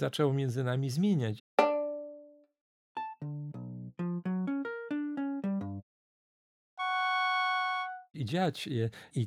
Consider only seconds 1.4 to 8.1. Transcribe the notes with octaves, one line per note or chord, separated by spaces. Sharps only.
D4
A5
D3
B1
F3
F#3
C#4
A#4
D4
C#4
G3
G2
F#5 C#6